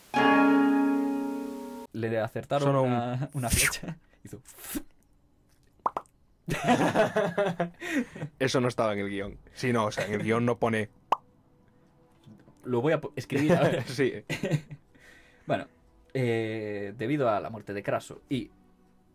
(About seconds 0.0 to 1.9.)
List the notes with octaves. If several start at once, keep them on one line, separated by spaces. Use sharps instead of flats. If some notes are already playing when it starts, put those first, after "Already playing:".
G#3 B3 C#4 A4 G#5 A#5